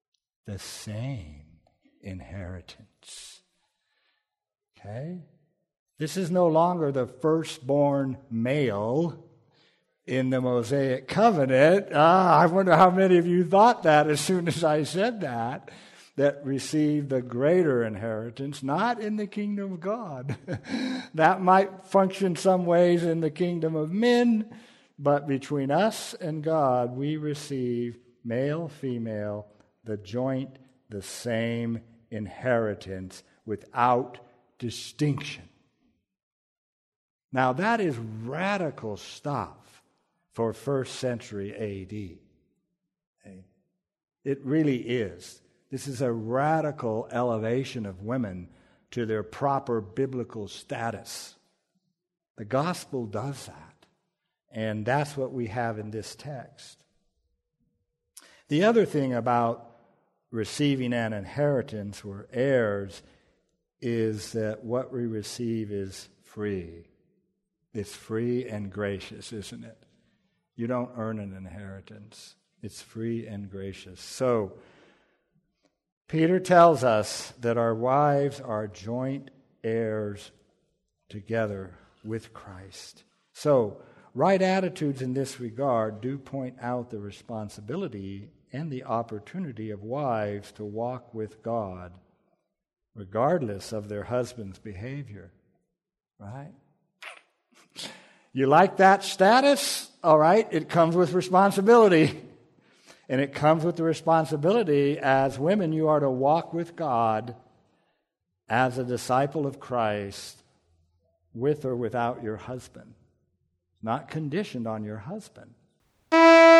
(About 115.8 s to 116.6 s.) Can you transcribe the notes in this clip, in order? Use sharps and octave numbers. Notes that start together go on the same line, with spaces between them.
E4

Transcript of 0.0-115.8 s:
The same inheritance. Okay? This is no longer the firstborn male in the Mosaic covenant. Ah, I wonder how many of you thought that as soon as I said that, that receive the greater inheritance, not in the kingdom of God. that might function some ways in the kingdom of men, but between us and God, we receive male, female, the joint, the same inheritance without distinction. Now, that is radical stuff for first century AD. It really is. This is a radical elevation of women to their proper biblical status. The gospel does that. And that's what we have in this text. The other thing about receiving an inheritance or heirs is that what we receive is free. It's free and gracious, isn't it? You don't earn an inheritance. It's free and gracious. So, Peter tells us that our wives are joint heirs together with Christ. So, right attitudes in this regard do point out the responsibility and the opportunity of wives to walk with God, regardless of their husband's behavior. Right? You like that status? All right, it comes with responsibility. And it comes with the responsibility as women, you are to walk with God as a disciple of Christ with or without your husband. Not conditioned on your husband.